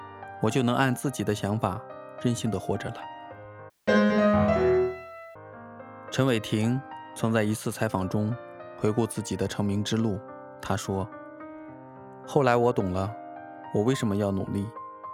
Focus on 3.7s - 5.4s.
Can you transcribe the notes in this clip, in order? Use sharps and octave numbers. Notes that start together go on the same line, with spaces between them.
G#3 C5
G#3
D#5
E2
E5
B2